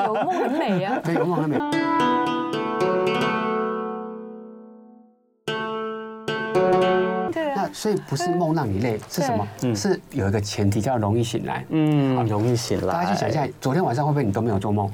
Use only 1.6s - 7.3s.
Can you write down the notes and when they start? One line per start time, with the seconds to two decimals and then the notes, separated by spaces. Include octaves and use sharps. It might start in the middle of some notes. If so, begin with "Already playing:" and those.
Already playing: D4
1.72 E4
2.00 B3
2.26 B3
2.53 A3
2.80 F#3
3.07 A3
3.14 B3
3.21 A3
5.48 A3
6.28 A3
6.55 F#3
6.73 F#3
6.82 A3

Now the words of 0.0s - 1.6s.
有梦很美啊。对，有梦很美。